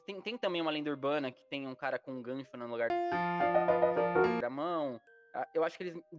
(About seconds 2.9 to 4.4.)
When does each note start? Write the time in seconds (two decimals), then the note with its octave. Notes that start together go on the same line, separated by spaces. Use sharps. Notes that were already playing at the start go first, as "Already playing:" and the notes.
Already playing: F4
3.12 F3
3.40 F3 D5 F5
3.54 D#5 F#5
3.68 F4 B4 D#5
3.82 B4 D#5
3.96 F3 A#4 D5
4.15 F#4 A#4
4.24 A#3